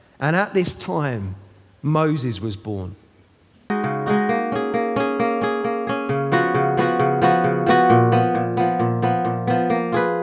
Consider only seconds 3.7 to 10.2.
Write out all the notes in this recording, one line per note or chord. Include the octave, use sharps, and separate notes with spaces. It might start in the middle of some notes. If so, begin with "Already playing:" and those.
Already playing: G#3 D#4 F#4
C#3
G#3 D#4 F#4
A#3
C#4 G#4
A#3
C#4 G#4
A#3
C#4 G#4
A#3
C#4 G#4
C#3
F3 B3 F#4
C#3
F3 B3 F#4
C#3
F3 B3 F#4
C#3
F3 B3 F#4
A#2
F3 B3
A#2
F3 B3
A#2
F3 B3
A#2
F3 B3
A#3
F4 G#4 B4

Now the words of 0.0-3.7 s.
And at this time, Moses was born.